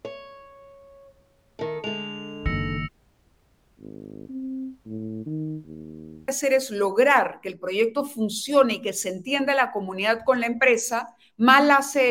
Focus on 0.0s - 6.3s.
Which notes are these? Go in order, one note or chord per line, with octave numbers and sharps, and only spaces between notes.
C#5
D#3 A4
D3 G#3 F7
F#1 D#3 E6 A#6 C#7
G#1
C4
A2
D#3
D#2